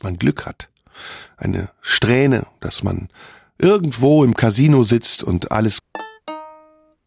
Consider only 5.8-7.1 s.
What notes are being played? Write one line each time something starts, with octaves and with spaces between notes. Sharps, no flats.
A4 A5
D#4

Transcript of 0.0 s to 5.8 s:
man Glück hat. Eine Strähne, dass man irgendwo im Casino sitzt und alles